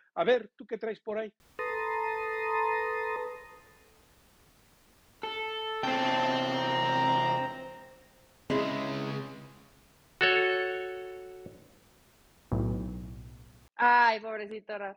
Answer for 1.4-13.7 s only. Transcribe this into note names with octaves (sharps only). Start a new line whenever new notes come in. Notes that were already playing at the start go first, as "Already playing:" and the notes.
A4 B4 A5 A#5 C6 D#6
A4
E2 C3 C5 G5 A5
A#5
C#2 C#3 G#3 C4 E4
F#4 A4 C#5
B1 A2